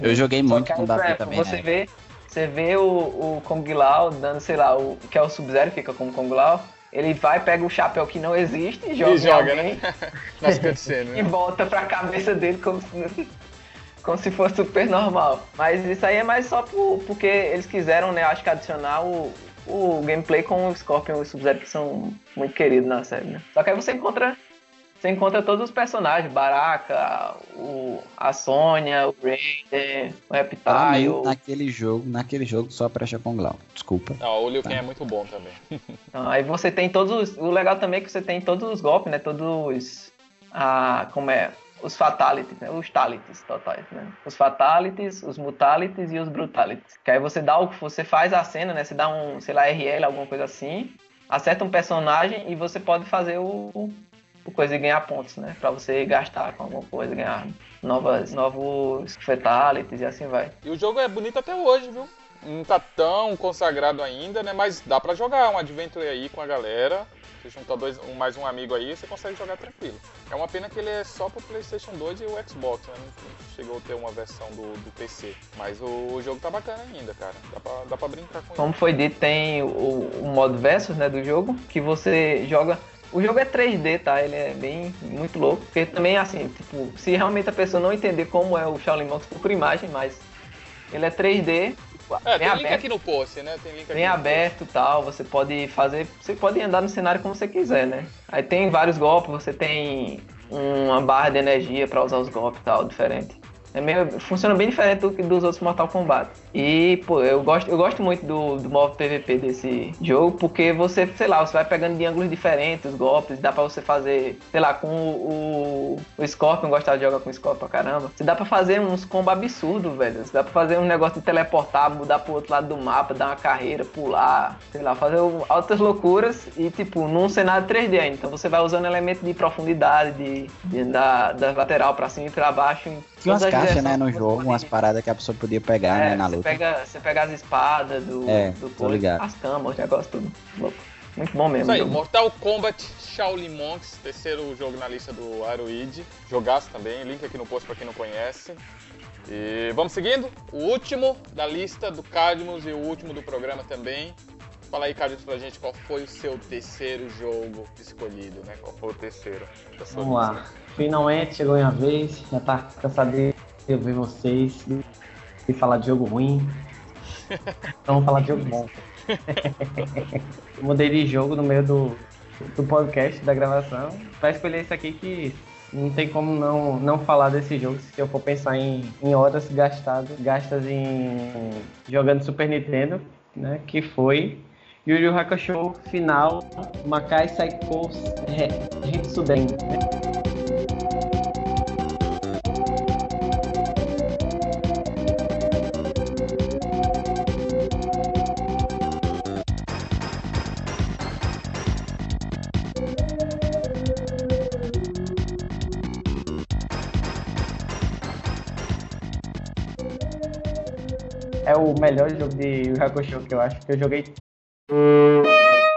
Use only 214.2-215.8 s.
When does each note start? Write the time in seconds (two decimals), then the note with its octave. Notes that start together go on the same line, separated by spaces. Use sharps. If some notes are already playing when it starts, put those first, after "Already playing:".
214.74 D3
215.27 D#5